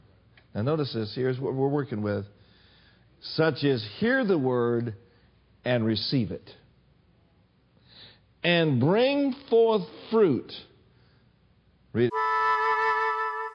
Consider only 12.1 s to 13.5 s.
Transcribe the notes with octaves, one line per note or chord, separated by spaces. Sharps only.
A4 B5 D6